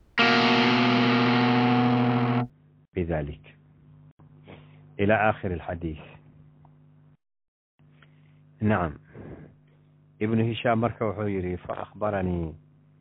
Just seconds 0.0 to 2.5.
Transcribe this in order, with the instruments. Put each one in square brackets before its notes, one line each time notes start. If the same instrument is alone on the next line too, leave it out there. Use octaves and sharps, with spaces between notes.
[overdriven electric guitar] B2 A#3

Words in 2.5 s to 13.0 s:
بذلك إلى آخر الحديث نعم ابن هشام مركو حيري فأخبرني